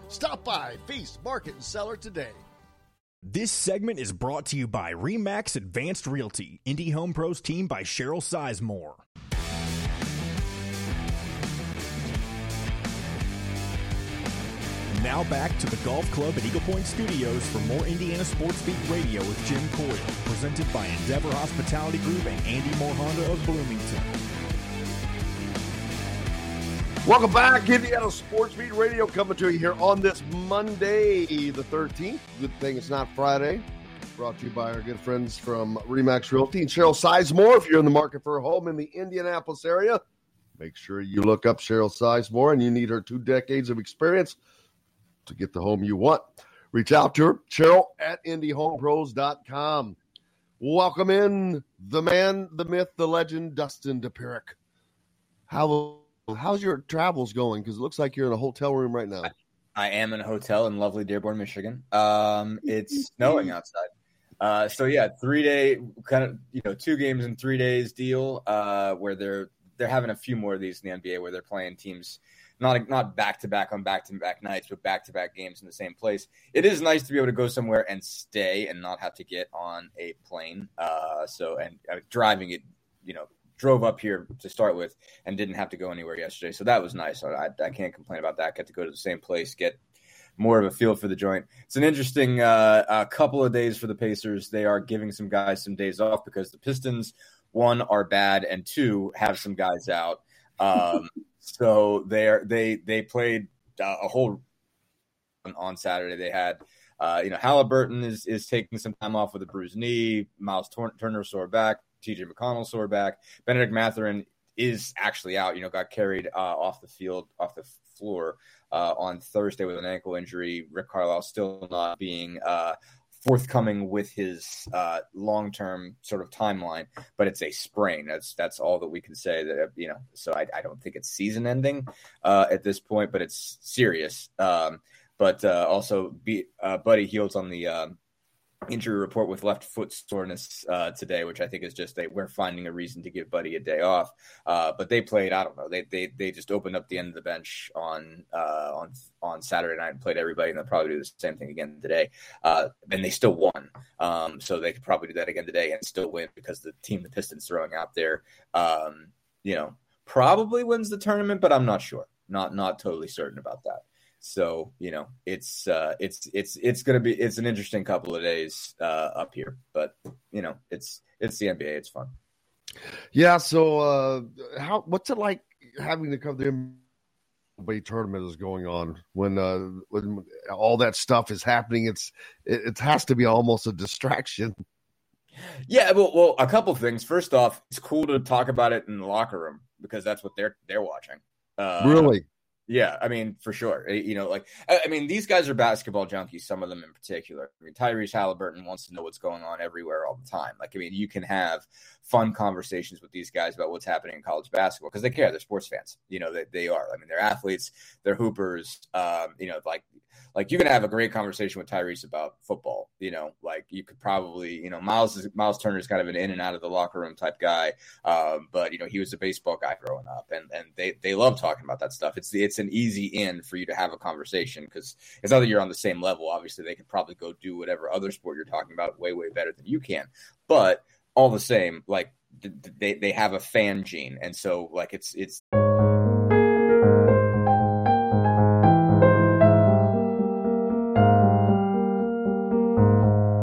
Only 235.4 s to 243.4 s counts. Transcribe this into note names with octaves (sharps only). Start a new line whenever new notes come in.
G#2 C#5
G#2
A#3
A#3 G#4
A#3
A#4
G#2
G#2 C5
G#2
G5
G#2
A#3 G5
G#2
G#5
G#2
E3 G5
G#2
C5
E3
G#2 E5
G3
A#3
G3
A#3
A#3
G#2 F5
G3
G3
A#3
A#3
G3
A#3
G#2
G#2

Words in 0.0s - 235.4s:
Stop by Feast Market and Cellar today. This segment is brought to you by Remax Advanced Realty, Indy Home Pros team by Cheryl Sizemore. Now back to the Golf Club at Eagle Point Studios for more Indiana Sports Beat Radio with Jim Coyle, presented by Endeavor Hospitality Group and Andy Moore Honda of Bloomington. Welcome back, Indiana Sports Beat Radio, coming to you here on this Monday, the 13th. Good thing it's not Friday. Brought to you by our good friends from Remax Realty and Cheryl Sizemore. If you're in the market for a home in the Indianapolis area, make sure you look up Cheryl Sizemore and you need her two decades of experience to get the home you want. Reach out to her, Cheryl at IndyHomePros.com. Welcome in the man, the myth, the legend, Dustin Dopirak. How how's your travels going? Because it looks like you're in a hotel room right now. I am in a hotel in lovely Dearborn, Michigan. Um, it's snowing outside. Uh, so yeah, three day kind of you know two games in three days deal uh, where they're they're having a few more of these in the NBA where they're playing teams not not back to back on back to back nights, but back to back games in the same place. It is nice to be able to go somewhere and stay and not have to get on a plane. Uh, so and uh, driving it, you know, drove up here to start with and didn't have to go anywhere yesterday. So that was nice. I, I can't complain about that. Got to go to the same place, get more of a feel for the joint. It's an interesting uh, uh, couple of days for the Pacers. They are giving some guys some days off because the Pistons, one, are bad, and two, have some guys out. Um, so they are they they played uh, a whole on Saturday. They had. Uh, you know, Halliburton is is taking some time off with a bruised knee. Miles Turner sore back. TJ McConnell sore back. Bennedict Mathurin is actually out. You know, got carried uh, off the field, off the floor uh, on Thursday with an ankle injury. Rick Carlisle still not being uh, forthcoming with his uh, long term sort of timeline, but it's a sprain. That's that's all that we can say. That you know, so I, I don't think it's season ending uh, at this point, but it's serious. Um, but uh, also, be, Buddy Hield's on the um, injury report with left foot soreness uh, today, which I think is just that we're finding a reason to give Buddy a day off. Uh, but they played, I don't know, they they they just opened up the end of the bench on uh, on on Saturday night and played everybody, and they'll probably do the same thing again today. Uh, and they still won, um, so they could probably do that again today and still win because the team the Pistons throwing out there, um, you know, probably wins the tournament, but I'm not sure, not not totally certain about that. So you know, it's uh, it's it's it's going to be it's an interesting couple of days uh, up here, but you know, it's it's the NBA. It's fun. Yeah. So uh, how what's it like having to cover the NBA tournament is going on when uh, when all that stuff is happening? It's it, it has to be almost a distraction. Yeah, well, well, a couple things. First off, it's cool to talk about it in the locker room because that's what they're they're watching. Uh, really? Yeah, I mean, for sure. You know, like, I mean, these guys are basketball junkies, some of them in particular. I mean, Tyrese Halliburton wants to know what's going on everywhere all the time. Like, I mean, you can have fun conversations with these guys about what's happening in college basketball because they care. They're sports fans. You know, they, they are. I mean, they're athletes, they're hoopers. Um, you know, like, like you can have a great conversation with Tyrese about football. You know, like you could probably, you know, Miles is, Miles Turner is kind of an in and out of the locker room type guy, um, but you know, he was a baseball guy growing up, and and they they love talking about that stuff. It's it's an easy in for you to have a conversation because it's not that you're on the same level. Obviously, they could probably go do whatever other sport you're talking about way way better than you can, but all the same, like they they have a fan gene and so like it's it's